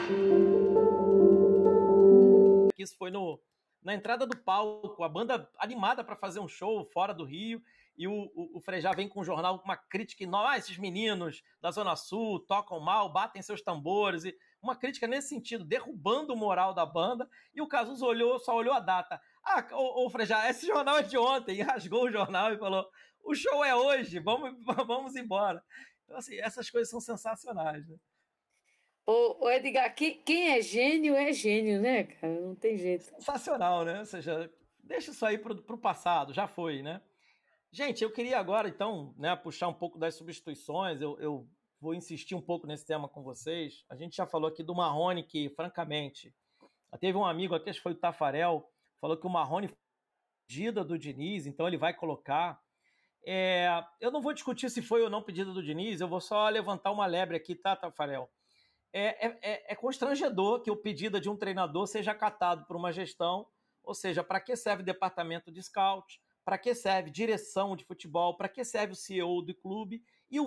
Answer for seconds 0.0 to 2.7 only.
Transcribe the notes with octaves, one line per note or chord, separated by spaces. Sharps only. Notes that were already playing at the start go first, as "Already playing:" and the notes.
Already playing: F4
G3
F4
A4
A4
G3
F4
A4
A4
G3
B3
A4